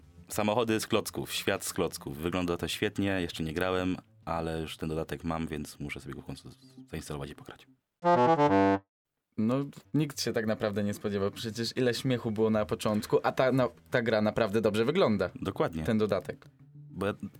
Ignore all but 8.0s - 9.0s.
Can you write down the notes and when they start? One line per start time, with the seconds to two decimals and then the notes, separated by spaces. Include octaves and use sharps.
8.04 F3
8.15 B2
8.26 E3
8.37 D3
8.48 G2